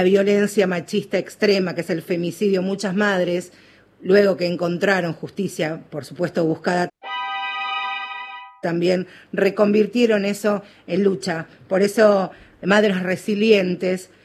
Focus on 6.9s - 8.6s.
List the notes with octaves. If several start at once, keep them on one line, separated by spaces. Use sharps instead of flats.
G5 B5 D#6